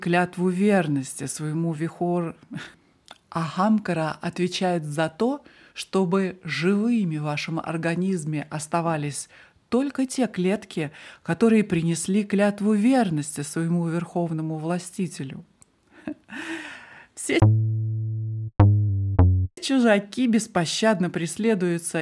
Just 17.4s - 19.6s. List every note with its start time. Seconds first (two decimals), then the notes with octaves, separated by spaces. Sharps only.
17.42 A2
18.60 G#2
18.89 G2
19.19 F#2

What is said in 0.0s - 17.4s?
клятву верности своему вихор. Ахамкара отвечает за то, чтобы живыми в вашем организме оставались только те клетки, которые принесли клятву верности своему верховному властителю. Все